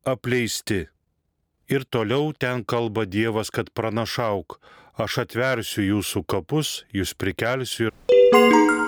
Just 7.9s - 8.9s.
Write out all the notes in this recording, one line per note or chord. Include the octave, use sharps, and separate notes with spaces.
G4 B4
A#3 G#4 F#5 C6 C7 F7
D#4 A#5
F6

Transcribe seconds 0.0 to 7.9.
apleisti. Ir toliau ten kalba Dievas, kad pranašauk, aš atversiu jūsų kapus, jūs prikelsiu